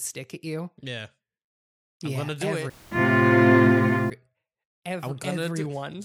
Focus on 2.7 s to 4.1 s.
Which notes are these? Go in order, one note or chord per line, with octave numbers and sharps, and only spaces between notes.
A2 C3 F4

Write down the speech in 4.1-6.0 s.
it. Every, gonna do- everyone.